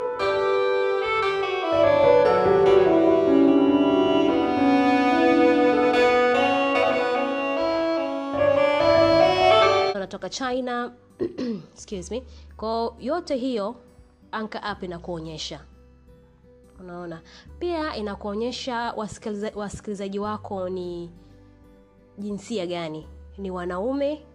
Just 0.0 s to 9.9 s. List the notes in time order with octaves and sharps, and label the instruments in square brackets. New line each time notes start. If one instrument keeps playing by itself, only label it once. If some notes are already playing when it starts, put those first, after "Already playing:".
Already playing: [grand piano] A4 B4
[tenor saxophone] G4 [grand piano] D5
[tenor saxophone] A4
G4
F#4
E4
[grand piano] D5
[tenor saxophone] D4 [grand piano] C#5
[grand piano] C#5
B4
[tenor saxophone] F#3 [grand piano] A4
[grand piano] G4
[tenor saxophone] G3 [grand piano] F#4
[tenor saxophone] F#3
[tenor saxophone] G3 [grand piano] E4
[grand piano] E4
C#4
[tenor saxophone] G3 [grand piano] D4
[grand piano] D4
F#4
D4
E4
[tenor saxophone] B3 [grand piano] D4
[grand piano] C#4
D4
E4
D4
D4
A4
[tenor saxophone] B3 [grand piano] B4
[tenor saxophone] C#4 [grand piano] F#5
[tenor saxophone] B3 [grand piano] E5
[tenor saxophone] C#4
B3
C#4
E4
C#4
[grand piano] D5
[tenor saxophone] D4 [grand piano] C#5
[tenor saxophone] C#4
D4
[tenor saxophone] E4 [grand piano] D5
[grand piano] E5
D5
E5
D5
[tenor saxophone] F#4 [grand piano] F#5
[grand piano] E5
[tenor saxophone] A4
[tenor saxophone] G4 [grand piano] D5